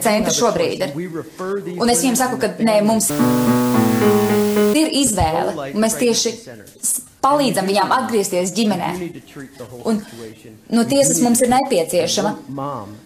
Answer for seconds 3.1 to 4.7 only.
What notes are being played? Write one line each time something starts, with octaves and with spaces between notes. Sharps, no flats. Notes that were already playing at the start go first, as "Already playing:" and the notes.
Already playing: D3
B2
B2
A2
G#3
G#3
G#3